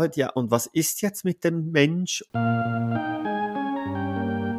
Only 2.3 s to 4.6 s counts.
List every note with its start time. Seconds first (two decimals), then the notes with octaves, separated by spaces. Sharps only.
2.34 A#2 F5
2.65 A#2
2.91 F5
2.95 D#4 G5
3.25 G#3 G#5
3.55 C#4 G#5
3.76 A#5
3.86 G2
3.95 G5
4.16 A#3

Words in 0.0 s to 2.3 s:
wird, ja, und was ist jetzt mit dem Mensch